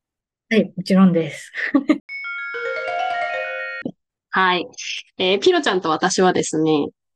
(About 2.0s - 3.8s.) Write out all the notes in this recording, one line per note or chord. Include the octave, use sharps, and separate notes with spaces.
C#7
F6
G#6
A#4 F#6
C5 C#7
D#5
F5 F7
F#5 F#7
F5 A#6
D#5
C5 D#7
F#6
A#6